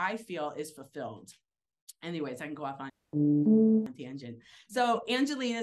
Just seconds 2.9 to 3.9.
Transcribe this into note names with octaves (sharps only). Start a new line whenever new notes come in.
D3
A3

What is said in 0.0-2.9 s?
i feel is fulfilled anyways i can go off on